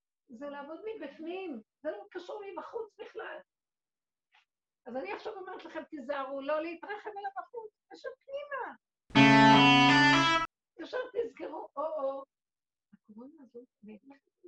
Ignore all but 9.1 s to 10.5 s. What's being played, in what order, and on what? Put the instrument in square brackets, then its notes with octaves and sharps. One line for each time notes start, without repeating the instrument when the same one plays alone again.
[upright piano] C#3 [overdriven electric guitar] A3
[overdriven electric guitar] B3
D4
E4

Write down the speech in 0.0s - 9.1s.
זה לעבוד מבפנים, זה לא קשור מבחוץ בכלל. אז אני עכשיו אומרת לכם, תיזהרו, לא להתרחב אליו בחוץ, ישר פנימה.